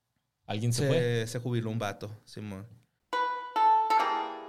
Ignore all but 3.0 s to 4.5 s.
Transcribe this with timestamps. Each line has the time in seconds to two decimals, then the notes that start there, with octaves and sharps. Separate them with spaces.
3.13 B4
3.56 A4
3.90 A4
3.99 E3 G3 A#3 G#4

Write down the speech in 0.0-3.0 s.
¿Alguien se, fue? Se, se jubiló un vato, Simón.